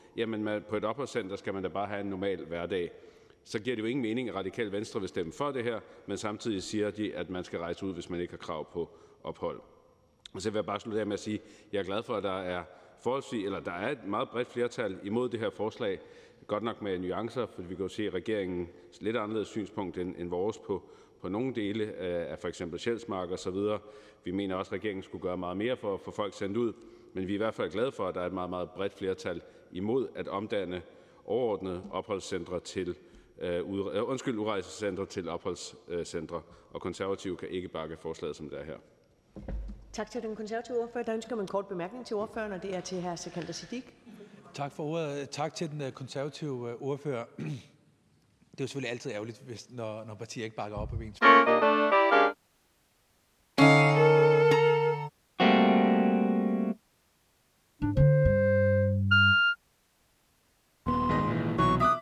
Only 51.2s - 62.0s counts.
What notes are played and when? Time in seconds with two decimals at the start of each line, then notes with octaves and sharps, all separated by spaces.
51.23 A3 A#3 C#4 F4 A#4
51.47 D#2 A#2 A#3 D4 D#5
51.62 A3 D4
51.92 E4 G4 D5
52.12 G#3 C#4 D4 G4 A#4 F5
53.58 D3 C#4 D#4 F5
53.97 A4 A#4
54.51 A#5
55.40 G3 A3 A#3 C4 F#4
57.82 G#2 D4
57.97 D3 D4 C5
58.25 G2
59.12 F6
60.87 D#1 B3 C6
61.09 G#1 G#3 D#5
61.27 A#2 E3
61.58 C2 B2 E3 F#3 C#6
61.80 E5 D6 D#6 F#6